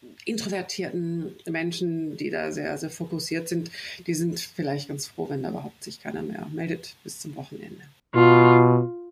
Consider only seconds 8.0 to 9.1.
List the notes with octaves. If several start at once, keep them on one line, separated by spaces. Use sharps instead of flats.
B2 F4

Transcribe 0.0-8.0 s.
introvertierten Menschen, die da sehr, sehr fokussiert sind, die sind vielleicht ganz froh, wenn da überhaupt sich keiner mehr meldet bis zum Wochenende.